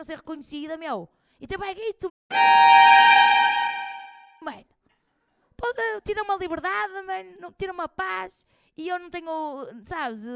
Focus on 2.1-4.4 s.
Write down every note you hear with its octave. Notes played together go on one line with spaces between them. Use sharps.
G5 G#5 A#5